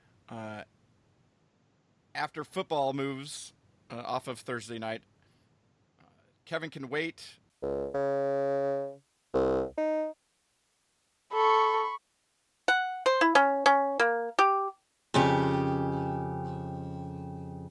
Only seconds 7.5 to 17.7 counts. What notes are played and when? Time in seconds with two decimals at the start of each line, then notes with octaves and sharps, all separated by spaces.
7.63 C#2
7.95 C#3
9.34 C2
9.77 D#4
11.33 A4 B5 C#6
12.68 F#5
13.06 C5
13.21 E4
13.35 C#4
13.66 C#4
13.99 A#3
14.39 G4
15.14 F2 C#3 G4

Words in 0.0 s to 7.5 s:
uh, after football moves uh, off of Thursday night, Kevin can wait.